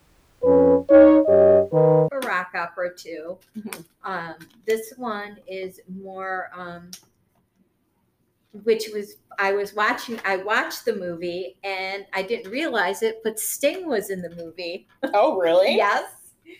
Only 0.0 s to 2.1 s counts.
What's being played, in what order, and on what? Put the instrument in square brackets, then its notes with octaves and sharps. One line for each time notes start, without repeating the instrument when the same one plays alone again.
[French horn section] F2 C#4 B4
D#4 C#5
F#2 G4 C#5 D#5
D#3 B4